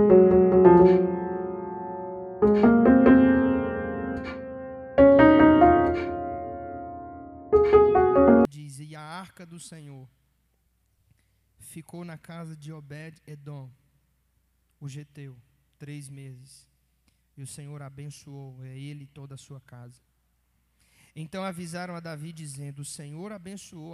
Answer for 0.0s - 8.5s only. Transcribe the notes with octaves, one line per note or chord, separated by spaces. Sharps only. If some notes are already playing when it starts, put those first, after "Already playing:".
Already playing: G#3
F#3
F#3
F#3
F3
F#3
G#3
A#3
C4
C4
C#4
D#4
D#4
F4
G#4
G#4
F#4
C#4
A#3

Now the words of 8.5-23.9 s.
diz: E a arca do Senhor ficou na casa de Obed-Edom, o geteu, três meses. E o Senhor abençoou é ele e toda a sua casa. Então avisaram a Davi, dizendo: O Senhor abençoou